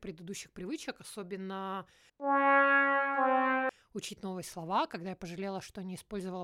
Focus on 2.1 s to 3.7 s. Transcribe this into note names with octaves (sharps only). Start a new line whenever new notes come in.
C#4
C4